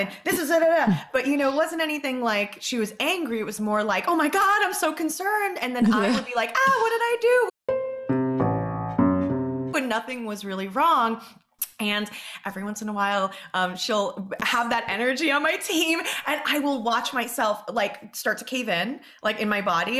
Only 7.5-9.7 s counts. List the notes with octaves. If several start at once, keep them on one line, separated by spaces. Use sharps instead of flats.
C5
C3
A1
F#2
C3